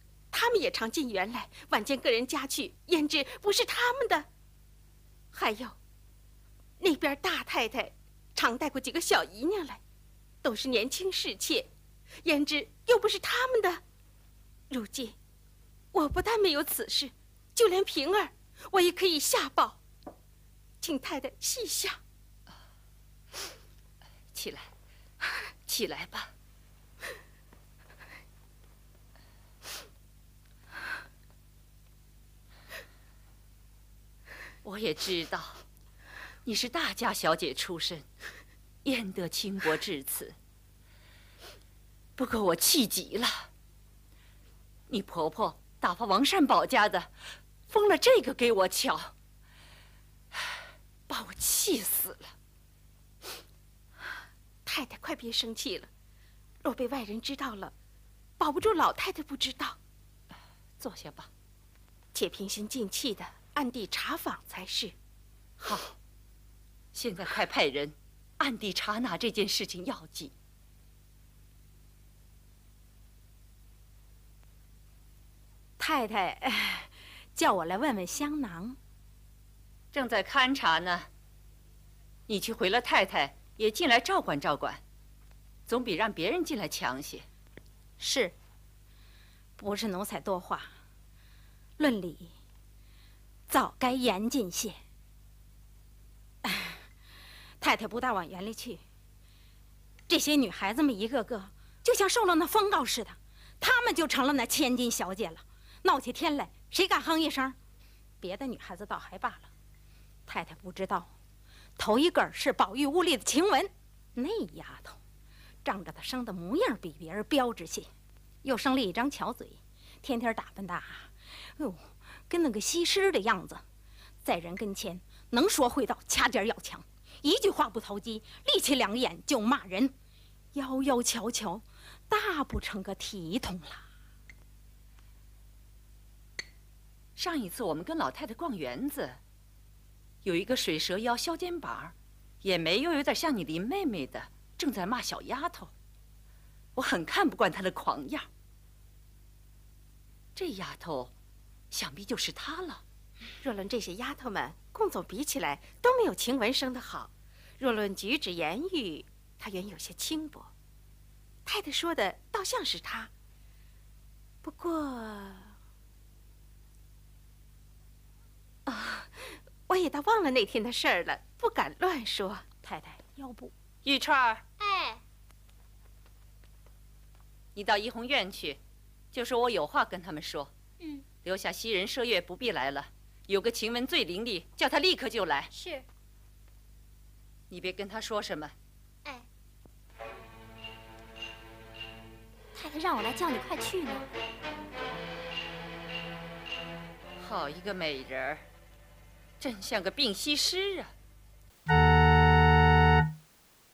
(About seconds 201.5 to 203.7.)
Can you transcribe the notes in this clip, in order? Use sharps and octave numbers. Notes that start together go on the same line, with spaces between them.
D#2 A4 F#5 A#5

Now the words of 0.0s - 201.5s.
他们也常进园来，晚间个人家去，胭脂不是他们的。还有，那边大太太常带过几个小姨娘来，都是年轻侍妾，胭脂又不是他们的。如今，我不但没有此事，就连平儿，我也可以下报，请太太细想。起来，起来吧。我也知道，你是大家小姐出身，焉得轻薄至此？不过我气极了。你婆婆打发王善保家的，封了这个给我瞧，把我气死了。太太，快别生气了。若被外人知道了，保不住老太太不知道。坐下吧。且平心静气的暗地查访才是。好，现在快派人暗地查拿这件事情要紧。太太，叫我来问问香囊。正在勘察呢。你去回了太太，也进来照管照管，总比让别人进来强些。是。不是奴才多话。论理，早该严谨些。太太不大往园里去。这些女孩子们一个个就像受了那风告似的，她们就成了那千金小姐了。闹起天来，谁敢哼一声？别的女孩子倒还罢了，太太不知道，头一个是宝玉屋里的晴雯，那丫头，仗着她生的模样比别人标致些，又生了一张巧嘴，天天打扮的，哟，跟那个西施的样子，在人跟前能说会道，掐尖要强，一句话不投机，立起两眼就骂人，妖妖巧巧，大不成个体统了。上一次我们跟老太太逛园子，有一个水蛇腰、削肩膀，眼眉又有点像你林妹妹的，正在骂小丫头。我很看不惯她的狂样。这丫头，想必就是她了。若论这些丫头们，共总比起来都没有晴雯生的好。若论举止言语，她原有些轻薄。太太说的倒像是她。不过。啊，我也倒忘了那天的事儿了，不敢乱说。太太，要不玉钏儿，哎，你到怡红院去，就说我有话跟他们说。嗯，留下袭人、麝月不必来了，有个晴雯最伶俐，叫她立刻就来。是。你别跟她说什么。哎，太太让我来叫你快去呢。好一个美人儿！真像个病西施啊！